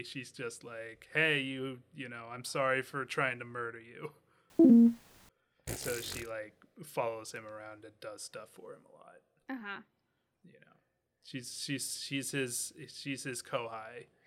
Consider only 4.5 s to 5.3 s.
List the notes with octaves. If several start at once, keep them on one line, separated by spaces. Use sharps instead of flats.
E4
C4
A#3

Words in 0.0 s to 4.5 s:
She's just like, "Hey, you, you know, I'm sorry for trying to murder you."